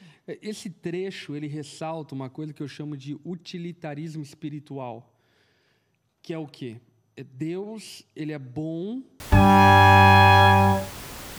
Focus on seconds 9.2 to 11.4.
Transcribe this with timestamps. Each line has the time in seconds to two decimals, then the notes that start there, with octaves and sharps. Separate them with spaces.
9.32 G2 G3 G#5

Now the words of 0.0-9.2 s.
É, esse trecho ele ressalta uma coisa que eu chamo de utilitarismo espiritual, que é o quê? É Deus, ele é bom